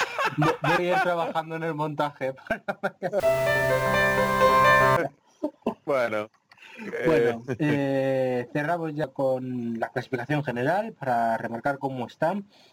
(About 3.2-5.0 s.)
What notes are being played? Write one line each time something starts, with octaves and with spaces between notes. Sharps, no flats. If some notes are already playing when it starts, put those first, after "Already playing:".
C3 E5
D5
C3
C5
G3
D5
G3 C5
C5
C3
D5
C3